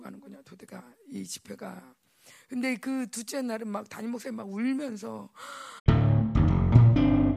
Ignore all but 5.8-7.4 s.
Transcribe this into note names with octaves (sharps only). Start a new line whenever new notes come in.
D1 A2 D3 A3
F#1 D#2
F1
A2
G1 C4 D4